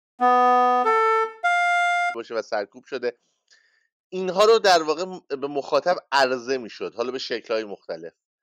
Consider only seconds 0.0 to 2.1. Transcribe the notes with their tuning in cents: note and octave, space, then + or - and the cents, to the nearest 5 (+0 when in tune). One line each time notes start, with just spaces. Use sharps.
B3 +10
A4 +20
F5 +10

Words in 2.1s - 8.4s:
باشه و سرکوب شده اینها رو در واقع به مخاطب عرضه می‌شد حالا به شکلهای مختلف.